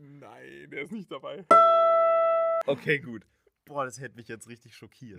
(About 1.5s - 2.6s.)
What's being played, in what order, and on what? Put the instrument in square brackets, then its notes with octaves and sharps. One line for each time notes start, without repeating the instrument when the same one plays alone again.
[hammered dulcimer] E5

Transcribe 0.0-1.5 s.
Nein, der ist nicht dabei.